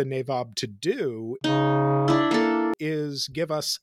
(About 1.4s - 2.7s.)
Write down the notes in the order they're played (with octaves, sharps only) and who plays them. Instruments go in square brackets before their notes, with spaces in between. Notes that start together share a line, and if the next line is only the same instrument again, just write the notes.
[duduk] C#3 [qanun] D#4
[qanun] D4 E4
A#3 A4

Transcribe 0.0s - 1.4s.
Nawab to do